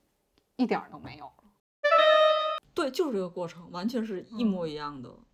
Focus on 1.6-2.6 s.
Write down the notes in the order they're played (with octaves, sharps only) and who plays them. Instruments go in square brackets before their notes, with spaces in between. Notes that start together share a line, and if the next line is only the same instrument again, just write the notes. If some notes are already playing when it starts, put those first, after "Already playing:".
[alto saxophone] D5
E5
D#5